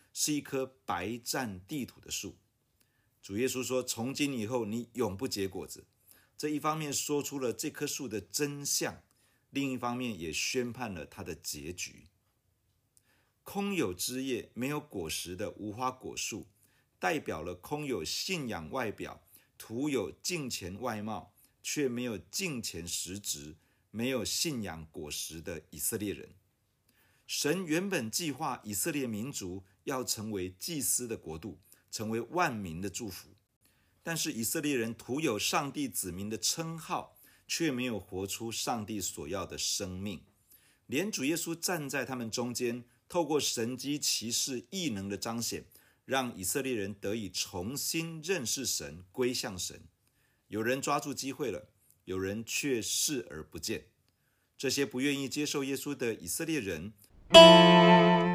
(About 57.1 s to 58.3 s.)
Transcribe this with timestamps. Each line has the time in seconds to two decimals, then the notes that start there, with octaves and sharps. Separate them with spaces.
57.35 F3 E4 A4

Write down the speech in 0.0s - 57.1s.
是一棵白占地土的树。主耶稣说：“从今以后，你永不结果子。”这一方面说出了这棵树的真相，另一方面也宣判了它的结局。空有枝叶、没有果实的无花果树，代表了空有信仰外表、徒有敬虔外貌，却没有敬虔实质、没有信仰果实的以色列人。神原本计划以色列民族要成为祭司的国度。成为万民的祝福，但是以色列人徒有上帝子民的称号，却没有活出上帝所要的生命。连主耶稣站在他们中间，透过神迹奇事异能的彰显，让以色列人得以重新认识神，归向神。有人抓住机会了，有人却视而不见。这些不愿意接受耶稣的以色列人，